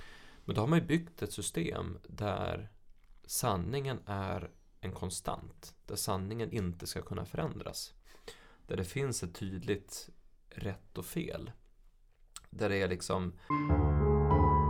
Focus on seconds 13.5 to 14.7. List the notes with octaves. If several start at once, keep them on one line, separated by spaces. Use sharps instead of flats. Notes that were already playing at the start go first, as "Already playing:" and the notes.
Already playing: D3 C6
D2
G#3
D2 B5